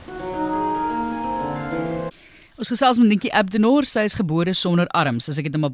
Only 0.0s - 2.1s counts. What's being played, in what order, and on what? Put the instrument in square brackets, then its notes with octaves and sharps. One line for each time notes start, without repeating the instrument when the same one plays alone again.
[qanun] F#4
F#3
D#4
G#4
A#4
A#3
G#5
C4
D3
F5
E3
C5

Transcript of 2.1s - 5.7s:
Ons gesels met Nikki Abdenor, sy is gebore sonder arms, as ek dit net maar